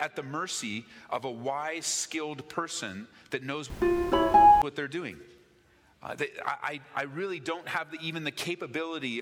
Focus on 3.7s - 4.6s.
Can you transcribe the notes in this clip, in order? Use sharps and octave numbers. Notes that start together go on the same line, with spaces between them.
F4
E4 C#5 B5
G#5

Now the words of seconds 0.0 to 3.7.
at the mercy of a wise, skilled person that knows